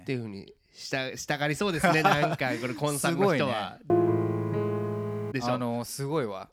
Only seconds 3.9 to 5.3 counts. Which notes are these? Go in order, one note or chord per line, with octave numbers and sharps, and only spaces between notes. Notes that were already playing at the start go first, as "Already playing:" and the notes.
Already playing: A2 E3 G#3 F4
A2
E3 G#3